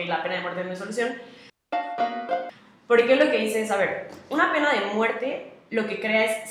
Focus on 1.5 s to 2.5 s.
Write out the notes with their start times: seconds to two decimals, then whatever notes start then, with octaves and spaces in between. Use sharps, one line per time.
1.72 F#4 F5 A5
1.98 A#3 B3 F#4 F5
2.29 C5 F5 F#5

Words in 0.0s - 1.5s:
la pena de muerte es mi solución,